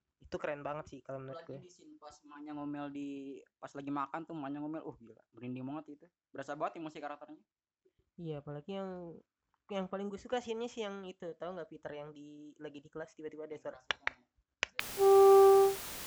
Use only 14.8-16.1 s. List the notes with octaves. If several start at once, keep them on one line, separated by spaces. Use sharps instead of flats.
G4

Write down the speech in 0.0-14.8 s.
Itu keren banget sih kalau menurut gue. apalagi di scene pas emaknya ngomel di pas lagi makan tuh emaknya ngomel uh gila merinding banget itu. Berasa banget emosi karakternya. Iya apalagi yang yang paling gue suka scene-nya sih yang itu. Tahu nggak Peter yang di lagi di kelas tiba-tiba ada suara?